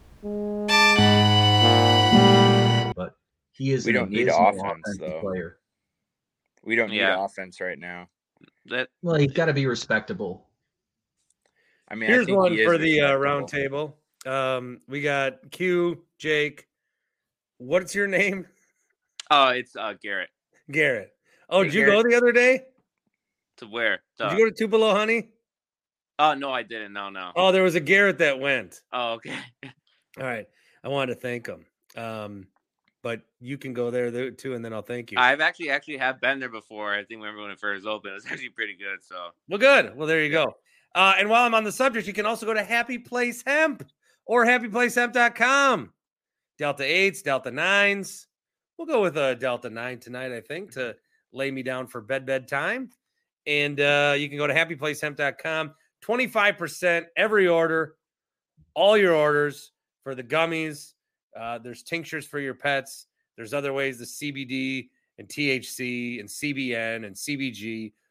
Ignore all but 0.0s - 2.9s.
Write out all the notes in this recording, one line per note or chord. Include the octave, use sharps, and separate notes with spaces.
G#3
A5 D6
G#2 F#5 B5
A#2
A#2 G3 G#3 A#3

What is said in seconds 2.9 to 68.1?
But he is We an don't need offense, offensive though. player. We don't need Yeah. offense right now. that Well, he's got to be respectable. I mean, I Here's think one he is for the uh, round table. Um, we got Q, Jake. What's your name? oh, it's uh Garrett. Garrett. Oh, Hey, did you go the other day? To where? Did you go to Tupelo, honey? oh no, I didn't. No, no. Oh, there was a Garrett that went. Oh, okay. All right. I wanted to thank him. Um, but you can go there too, and then I'll thank you. I've actually actually have been there before. I think remember when it first opened. It was actually pretty good. So Well, good. Well, there you go. Uh, and while I'm on the subject, you can also go to Happy Place Hemp or happyplacehemp.com. Delta 8s, Delta 9s. We'll go with a Delta 9 tonight, I think, to lay me down for bed bedtime. And uh, you can go to happyplacehemp.com. 25% every order, all your orders for the gummies. Uh, there's tinctures for your pets. There's other ways, the CBD and THC and CBN and CBG